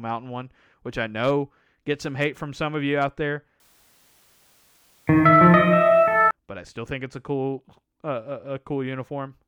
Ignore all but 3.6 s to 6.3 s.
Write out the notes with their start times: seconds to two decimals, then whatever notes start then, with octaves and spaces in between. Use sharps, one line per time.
5.09 D#3
5.25 E5
5.41 F3
5.54 D#5
5.73 E5
6.08 A4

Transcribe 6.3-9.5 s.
but I still think it's a cool uh, a, a cool uniform.